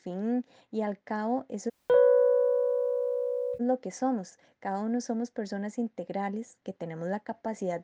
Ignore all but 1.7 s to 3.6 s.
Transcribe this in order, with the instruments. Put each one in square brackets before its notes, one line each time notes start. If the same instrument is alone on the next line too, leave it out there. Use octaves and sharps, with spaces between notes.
[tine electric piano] B4 C#5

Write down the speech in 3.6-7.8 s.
es lo que somos. Cada uno somos personas integrales que tenemos la capacidad